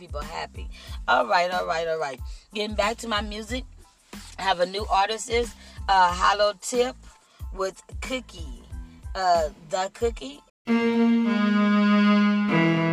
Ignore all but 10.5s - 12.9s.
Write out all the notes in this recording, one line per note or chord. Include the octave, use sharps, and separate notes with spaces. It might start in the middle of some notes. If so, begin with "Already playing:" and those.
A#3
A#3
G#3
E3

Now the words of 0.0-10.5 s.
people happy. All right, all right, all right. Getting back to my music, I have a new artist is uh, Hollow Tip with Cookie. Uh, the Cookie,